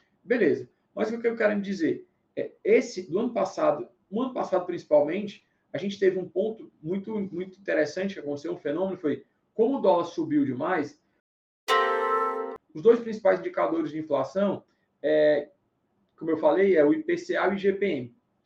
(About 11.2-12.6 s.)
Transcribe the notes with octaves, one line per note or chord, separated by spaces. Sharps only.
A#3 C4 G4 A4